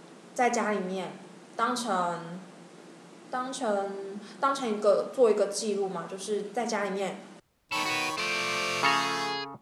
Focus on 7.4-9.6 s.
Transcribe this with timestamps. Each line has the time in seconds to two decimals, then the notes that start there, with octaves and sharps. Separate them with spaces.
7.72 D#3 B3 A4 C#5 B5
7.86 F#4 B4
8.18 F3 A3 C5 D5
8.83 C#3 G#4 A4 A#5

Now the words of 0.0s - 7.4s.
在家里面当成当成当成一个做一个记录嘛，就是在家里面